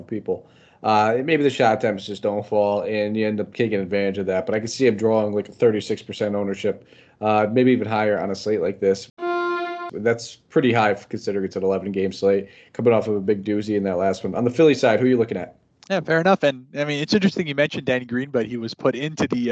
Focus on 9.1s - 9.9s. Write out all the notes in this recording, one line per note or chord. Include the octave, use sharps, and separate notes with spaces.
F4